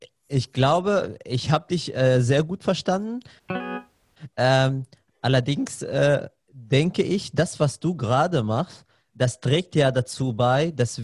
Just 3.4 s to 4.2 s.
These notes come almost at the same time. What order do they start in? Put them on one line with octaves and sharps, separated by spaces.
F#3 B3 G#4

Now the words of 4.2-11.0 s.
Ähm, allerdings äh, denke ich, das, was du gerade machst, das trägt ja dazu bei, dass